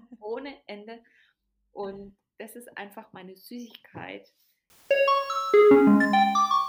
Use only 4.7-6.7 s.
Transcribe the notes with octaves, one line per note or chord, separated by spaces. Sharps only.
C#5
C#6
E6
G#4
C#4
G#3
A6
G5
D6
C#6